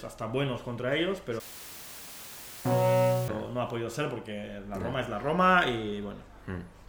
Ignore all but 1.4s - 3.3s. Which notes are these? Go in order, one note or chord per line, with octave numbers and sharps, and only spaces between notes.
B2 F#3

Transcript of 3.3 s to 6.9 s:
Sí. no ha podido ser porque la Roma es la Roma y bueno.